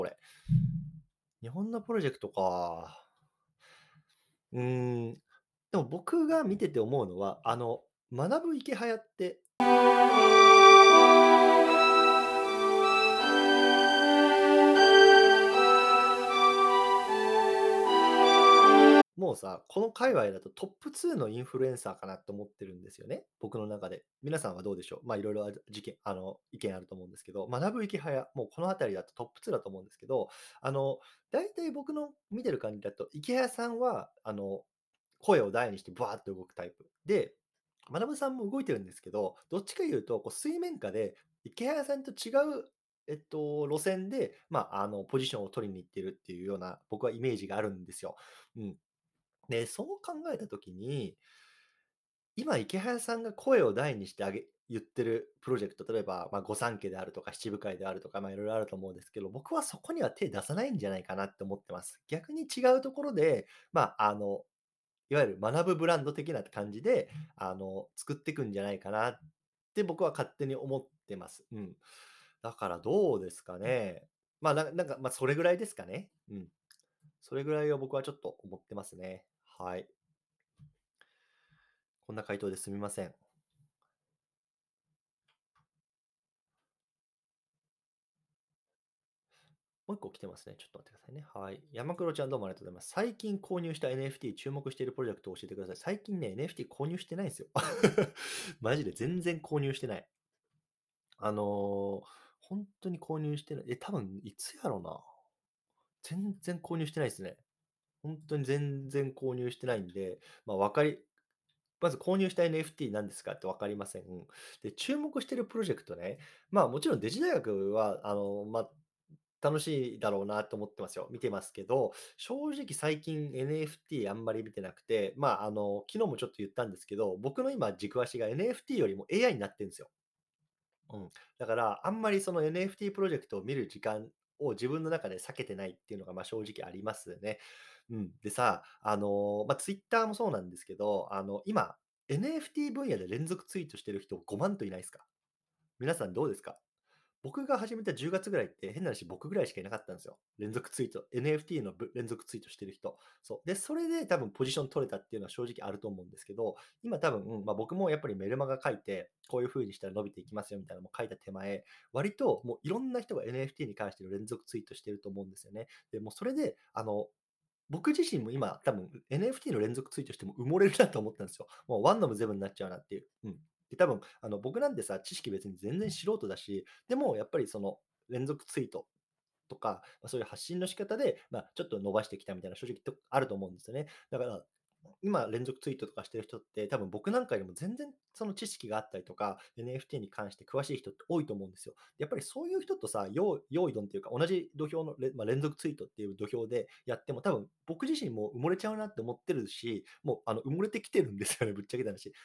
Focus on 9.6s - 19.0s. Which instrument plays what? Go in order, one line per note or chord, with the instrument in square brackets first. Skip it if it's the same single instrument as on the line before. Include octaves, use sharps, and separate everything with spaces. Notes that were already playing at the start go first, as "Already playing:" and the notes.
Already playing: [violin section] B3 G4
A3 G4 D6
B3 E4 G4
B3 E4 G4 E6
A3 G4 D6
E6
B3 D4 G4 G6
D4 G4
A3 G4 G6
B3 G4 E6
B3 G4 D6
B5
A3 G4 A5
B3 E4 G4 B5
D6
A3 D4 G4 G5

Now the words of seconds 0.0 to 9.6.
俺。日本のプロジェクトか。うーん。でも僕が見てて思うのは、あの、学ぶ池早って